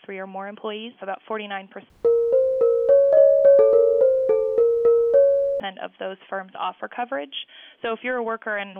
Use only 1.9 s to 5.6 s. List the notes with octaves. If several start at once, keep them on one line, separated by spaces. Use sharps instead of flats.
A#4
C5
A#4
C#5
D#5
C#5
C#5
A4
A#4
C5
A4
A#4
A#4
C#5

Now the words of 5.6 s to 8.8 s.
of those firms offer coverage. So if you're a worker in